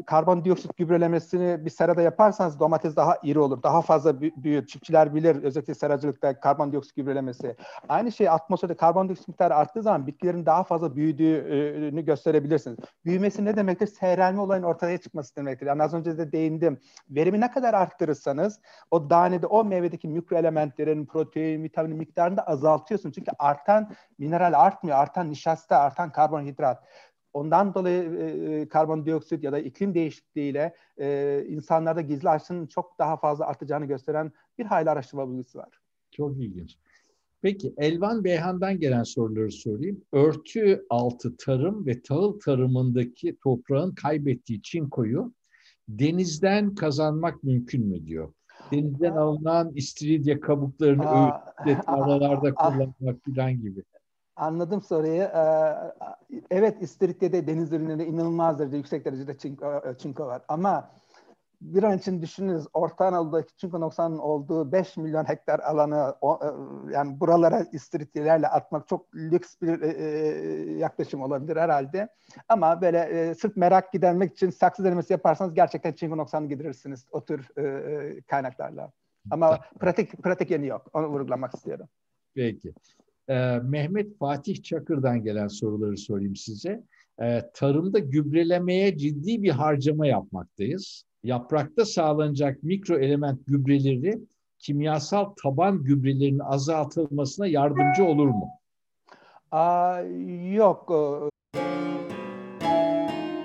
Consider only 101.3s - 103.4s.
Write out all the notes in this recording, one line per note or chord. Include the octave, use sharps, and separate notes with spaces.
D3 F3 C#4
B2 G3
E3 D4 E4 G#5
D#4 F4